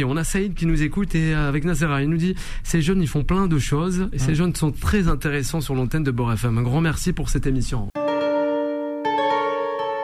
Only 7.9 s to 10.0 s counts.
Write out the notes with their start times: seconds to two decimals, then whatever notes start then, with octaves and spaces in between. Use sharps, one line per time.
7.95 D4
8.08 A#4
8.21 A#4
9.05 A4
9.18 C#5
9.30 A#4
9.79 A4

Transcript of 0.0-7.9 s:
On a Saïd qui nous écoute et euh, avec Nasser il nous dit ces jeunes ils font plein de choses et ces jeunes sont très intéressants sur l'antenne de Beurre FM. Un grand merci pour cette émission.